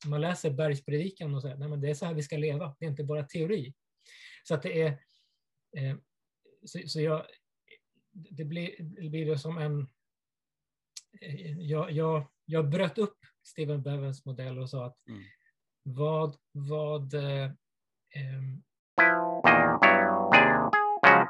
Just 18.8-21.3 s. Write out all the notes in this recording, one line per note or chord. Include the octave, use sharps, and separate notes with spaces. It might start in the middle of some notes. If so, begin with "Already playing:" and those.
F3 E4 B4
E2 A#2 D#3 A#3 D#5
G2 F#3 B3 E4 C#5
D#2 C3 D4 G#4 D5 G#5
G#4
C#3 F3 F#3 G#3 C#4 F#4